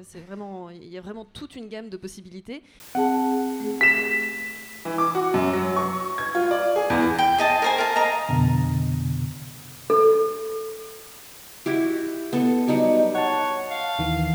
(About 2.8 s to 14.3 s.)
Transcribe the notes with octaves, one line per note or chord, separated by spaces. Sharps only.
C4 G#4 F#5 A5
A3 G#4
G4 B6 E7
E3
D6
F#4
F#2
F#3
C#6
G#6
F4
D5
G#4
E2
G5
G#4 D#5 A5
A#4 C5 G#5
A#4 F5 A5
D#5 F5 A#5
F2 B2 D3
A4
E4 F#4 G4
B3 A4
F#3 G3 D#4 G4
C#5 F#5 A5
F5
D#2 D#3 E3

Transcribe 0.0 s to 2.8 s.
C'est vraiment, il y a vraiment toute une gamme de possibilités.